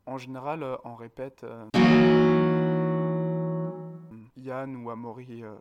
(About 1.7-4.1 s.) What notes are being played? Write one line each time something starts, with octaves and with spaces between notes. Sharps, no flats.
E3 F#3 A#3 D#4